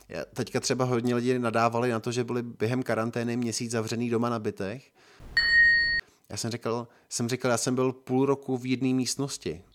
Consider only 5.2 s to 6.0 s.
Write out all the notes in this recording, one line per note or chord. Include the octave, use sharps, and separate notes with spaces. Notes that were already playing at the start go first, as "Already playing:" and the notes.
A#6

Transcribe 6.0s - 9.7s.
Já jsem říkal, jsem říkal, já jsem byl půl roku v jedné místnosti.